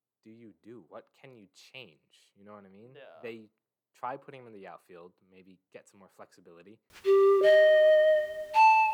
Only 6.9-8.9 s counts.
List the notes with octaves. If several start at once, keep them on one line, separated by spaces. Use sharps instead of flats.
G4
D#5
A5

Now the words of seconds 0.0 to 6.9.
do you do? What can you change? You know what I mean? Yeah. They try putting him in the outfield, maybe get some more flexibility.